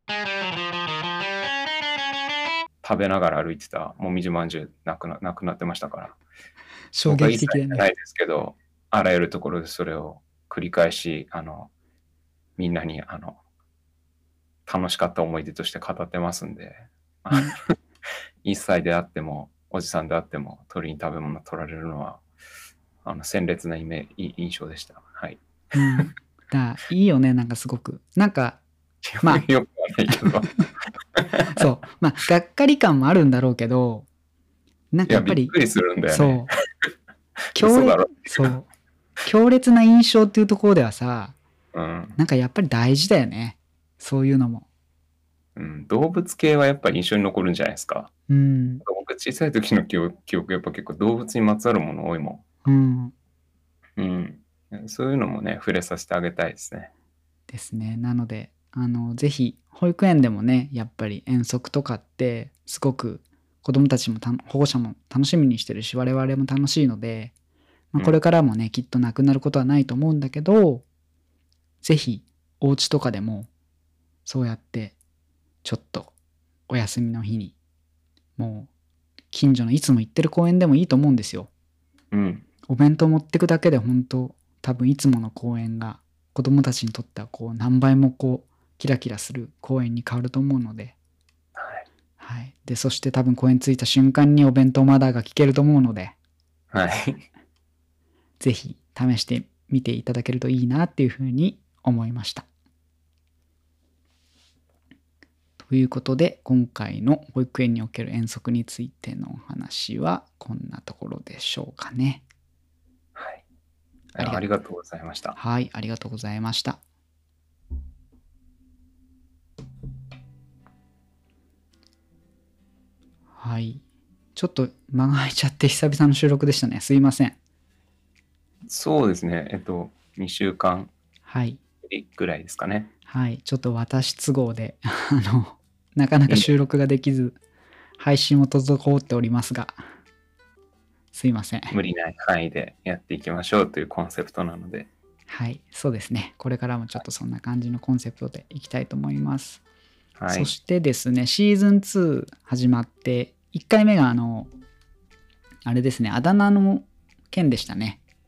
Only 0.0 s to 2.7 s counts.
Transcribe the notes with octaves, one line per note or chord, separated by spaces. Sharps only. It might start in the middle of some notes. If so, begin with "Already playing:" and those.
G#3
G3
F#3
E3
F3
F3
D#3
F3
G3
C#4
D#4
D4
C#4
C#4
D4
E4